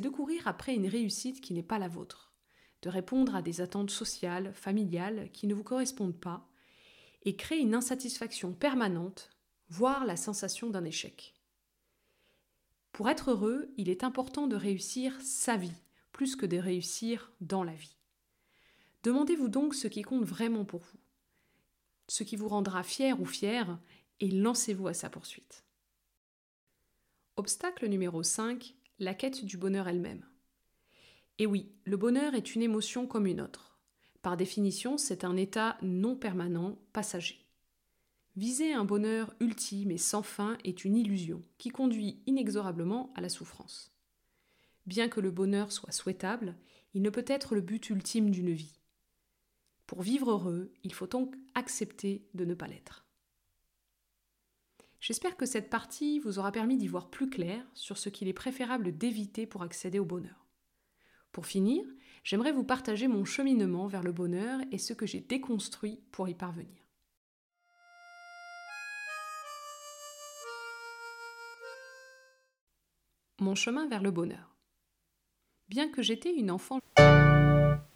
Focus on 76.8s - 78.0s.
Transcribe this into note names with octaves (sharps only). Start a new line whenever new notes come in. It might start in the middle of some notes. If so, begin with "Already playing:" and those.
A#1 D3 D5 F#5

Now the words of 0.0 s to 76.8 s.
de courir après une réussite qui n'est pas la vôtre, de répondre à des attentes sociales, familiales qui ne vous correspondent pas, et créer une insatisfaction permanente voire la sensation d'un échec. Pour être heureux, il est important de réussir sa vie, plus que de réussir dans la vie. Demandez-vous donc ce qui compte vraiment pour vous, ce qui vous rendra fier ou fier, et lancez-vous à sa poursuite. Obstacle numéro 5, la quête du bonheur elle-même. Et oui, le bonheur est une émotion comme une autre. Par définition, c'est un état non permanent, passager. Viser un bonheur ultime et sans fin est une illusion qui conduit inexorablement à la souffrance. Bien que le bonheur soit souhaitable, il ne peut être le but ultime d'une vie. Pour vivre heureux, il faut donc accepter de ne pas l'être. J'espère que cette partie vous aura permis d'y voir plus clair sur ce qu'il est préférable d'éviter pour accéder au bonheur. Pour finir, j'aimerais vous partager mon cheminement vers le bonheur et ce que j'ai déconstruit pour y parvenir. Mon chemin vers le bonheur. Bien que j'étais une enfant